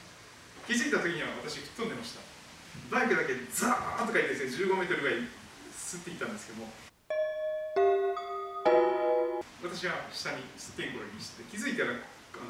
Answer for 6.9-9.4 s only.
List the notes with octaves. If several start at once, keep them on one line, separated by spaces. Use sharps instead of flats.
D#5
G4 F5
D#6
F4 F#4 B4 D#5 G#5